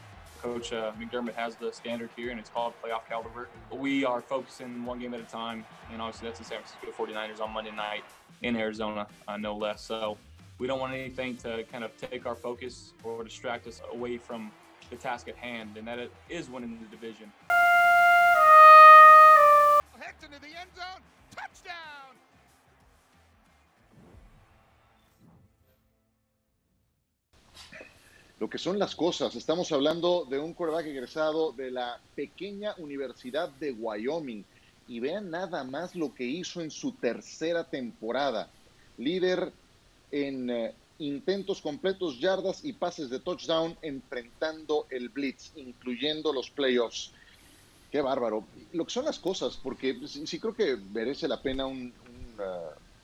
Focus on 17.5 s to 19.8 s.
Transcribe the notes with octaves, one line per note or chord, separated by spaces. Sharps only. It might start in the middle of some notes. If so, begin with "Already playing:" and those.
Already playing: F5
D#5
D5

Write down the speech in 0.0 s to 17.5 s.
Coach uh, McDermott has the standard here, and it's called playoff caliber. We are focusing one game at a time, and obviously that's the San Francisco 49ers on Monday night in Arizona, uh, no less. So we don't want anything to kind of take our focus or distract us away from the task at hand, and that is winning the division.